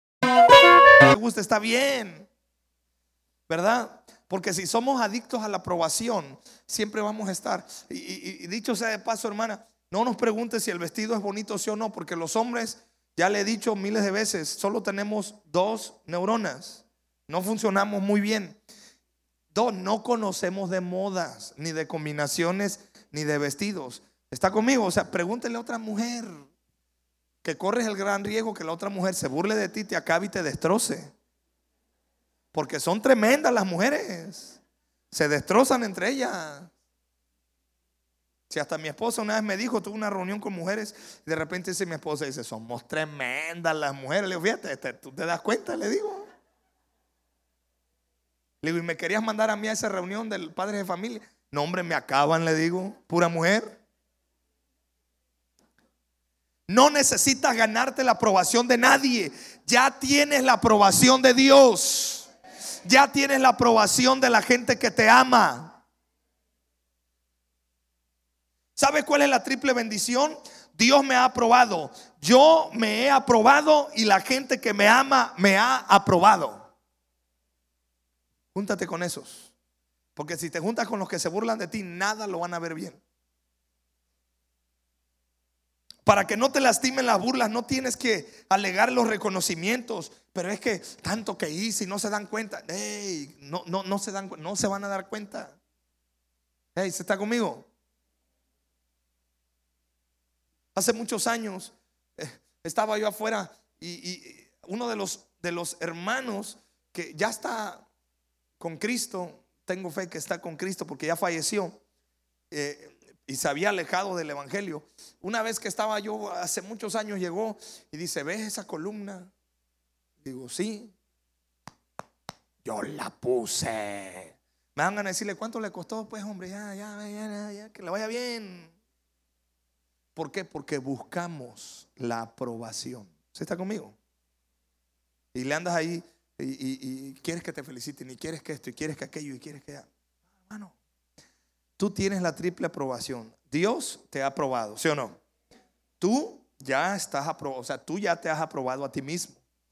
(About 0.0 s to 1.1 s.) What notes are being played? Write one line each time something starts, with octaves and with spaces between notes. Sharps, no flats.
B3
F5
B4 C#5 B5
F4
D5
C3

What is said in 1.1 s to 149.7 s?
gusta, está bien. ¿Verdad? Porque si somos adictos a la aprobación, siempre vamos a estar. Y, dicho sea de paso, hermana, no nos pregunte si el vestido es bonito sí o no, porque los hombres, ya le he dicho miles de veces, solo tenemos dos neuronas. No funcionamos muy bien. Dos, no conocemos de modas, ni de combinaciones, ni de vestidos. ¿Está conmigo? O sea, pregúntele a otra mujer que corres el gran riesgo que la otra mujer se burle de ti, te acabe y te destroce. Porque son tremendas las mujeres. Se destrozan entre ellas. Si hasta mi esposa una vez me dijo, tuve una reunión con mujeres, y de repente dice mi esposa, dice, somos tremendas las mujeres. Le digo, fíjate, este, tú te das cuenta, le digo. Le digo, ¿y me querías mandar a mí a esa reunión del padre de familia? No, hombre, me acaban, le digo, pura mujer. No necesitas ganarte la aprobación de nadie. Ya tienes la aprobación de Dios ya tienes la aprobación de la gente que te ama. ¿Sabes cuál es la triple bendición? Dios me ha aprobado. Yo me he aprobado y la gente que me ama me ha aprobado. Júntate con esos. Porque si te juntas con los que se burlan de ti, nada lo van a ver bien. Para que no te lastimen las burlas, no tienes que alegar los reconocimientos. Pero es que tanto que hice y no se dan cuenta. no, no, no, se dan, no se van a dar cuenta. Hey, ¿se está conmigo? Hace muchos años eh, estaba yo afuera y, uno de los, de los hermanos que ya está con Cristo, tengo fe que está con Cristo porque ya falleció. Eh, y se había alejado del Evangelio. Una vez que estaba yo, hace muchos años llegó y dice, ¿ves esa columna? Digo, sí. Yo la puse. Me van a decirle, ¿cuánto le costó? Pues hombre, ya, ya, ya, ya, que le vaya bien. ¿Por qué? Porque buscamos la aprobación. ¿Se está conmigo? Y le andas ahí y, quieres que te feliciten, y quieres que esto, y quieres que aquello, y quieres que... Hermano, tú tienes la triple aprobación. Dios te ha aprobado, ¿sí o no? Tú ya estás aprobado, o sea, tú ya te has aprobado a ti mismo.